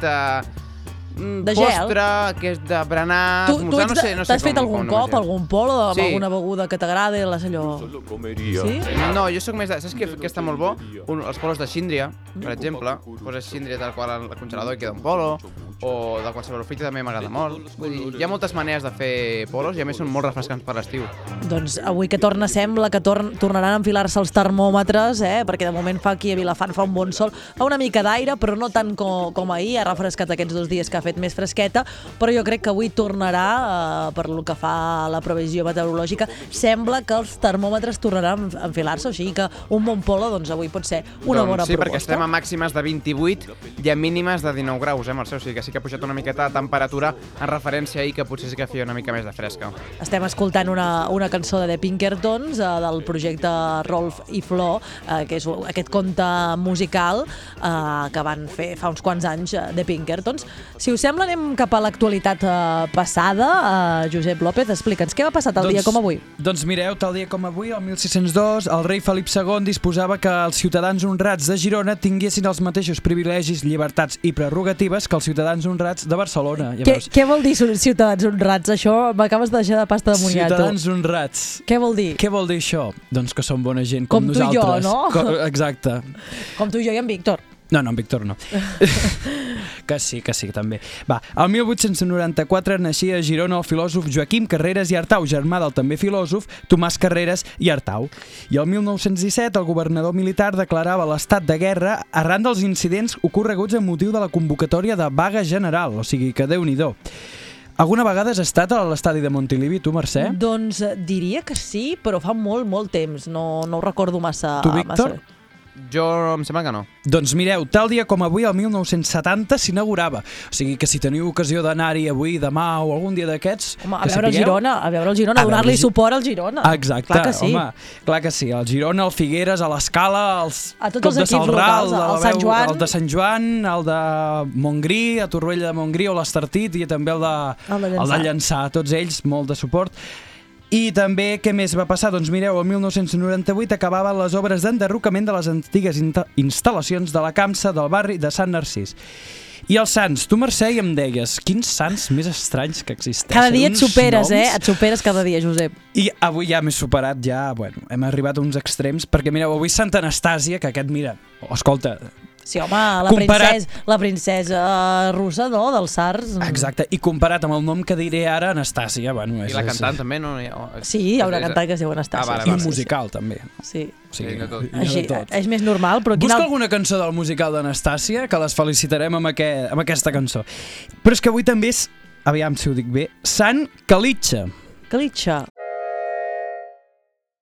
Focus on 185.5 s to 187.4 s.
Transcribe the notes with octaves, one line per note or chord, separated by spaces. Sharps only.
G#4 B4 C#5 D#5 F5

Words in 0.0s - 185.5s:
Uh, De gel. postre, que és de berenar... Tu, tu esmorzar, ets no sé, no sé t'has fet com- algun com cop, algun polo amb Sí. alguna beguda que t'agrada i l'has allò... Sí? No, jo sóc més de... Saps què, què està molt bo? Un, els polos de síndria, per exemple. Poses síndria tal qual al congelador i queda un polo. O de qualsevol fruita també m'agrada molt. Vull dir, hi ha moltes maneres de fer polos i a més són molt refrescants per l'estiu. Doncs avui que torna sembla que torn, tornaran a enfilar-se els termòmetres, eh? perquè de moment fa aquí a Vilafant fa un bon sol, fa una mica d'aire, però no tant com, com ahir, ha refrescat aquests dos dies que ha fet més fresqueta, però jo crec que avui tornarà, eh, per lo que fa a la previsió meteorològica, sembla que els termòmetres tornaran a enfilar-se, o sigui que un bon polo doncs avui pot ser una doncs, bona sí, proposta. perquè estem a màximes de 28 i a mínimes de 19 graus, eh, Mercè? O sigui que sí que ha pujat una miqueta de temperatura en referència ahir que potser sí que feia una mica més de fresca. Estem escoltant una, una cançó de The Pinkertons, eh, del projecte Rolf i Flor, eh, que és aquest conte musical eh, que van fer fa uns quants anys eh, The Pinkertons. Si us sembla, anem cap a l'actualitat eh, passada. Eh, Josep López, explica'ns què va passar tal dia com avui. Doncs mireu, tal dia com avui, el 1602, el rei Felip II disposava que els ciutadans honrats de Girona tinguessin els mateixos privilegis, llibertats i prerrogatives que els ciutadans honrats de Barcelona. Ja Què, què vol dir ciutadans honrats? Això m'acabes de deixar de pasta de moniato. Ciutadans honrats. Què vol dir? Què vol dir això? Doncs que són bona gent com, Com tu i jo, nosaltres. no? Co exacte. Com tu i jo i en Víctor. No, no, en Víctor no. que sí, que sí, també. Va, el 1894 naixia a Girona el filòsof Joaquim Carreras i Artau, germà del també filòsof Tomàs Carreras i Artau. I el 1917 el governador militar declarava l'estat de guerra arran dels incidents ocorreguts amb motiu de la convocatòria de vaga general, o sigui que déu-n'hi-do. Alguna vegada has estat a l'estadi de Montilivi, tu, Mercè? Doncs eh, diria que sí, però fa molt, molt temps. No, no ho recordo massa. Tu, Víctor? Massa. Jo em sembla que no. Doncs mireu, tal dia com avui, el 1970, s'inaugurava. O sigui que si teniu ocasió d'anar-hi avui, demà o algun dia d'aquests... Home, a que veure el sapigueu- Girona, a veure el Girona, A donar-li el Gi- suport al Girona. Exacte, Clar que sí. home, clar que sí. El Girona, el Figueres, a l'Escala, els A tots Club els de equips Salrà, locals, de la el Sant Joan. el de Sant Joan, el de Montgrí, a Torroella de Montgrí o l'Estartit i també el de, El de Llançà. el de Llançà. Tots ells, molt de suport. I també, què més va passar? Doncs mireu, el 1998 acabaven les obres d'enderrocament de les antigues instal·lacions de la Camsa del barri de Sant Narcís. I els sants, tu Mercè i em deies, quins sants més estranys que existeixen. Cada dia et superes, eh? noms. Et superes cada dia, Josep. I avui ja m'he superat, ja, bueno, hem arribat a uns extrems, perquè mireu, avui és Sant Anastàsia, que aquest, mira, oh, escolta, Sí, home, la Comparat- princesa, la princesa russa, no?, dels Sars. Exacte, i comparat amb el nom que diré ara, Anastàcia, bueno, és... I la és- cantant també, no? Sí, hi ha una és- cantant que es diu Anastàcia. Ah, vale, I vale. un musical, també. Sí. O sigui, Sí, tot. Així, tot. és més normal, però Busca alt... alguna cançó del musical d'Anastàcia, que les felicitarem amb, aquest, amb aquesta cançó. Però és que avui també és, aviam si ho dic bé, Sant Calitxa. Calitxa.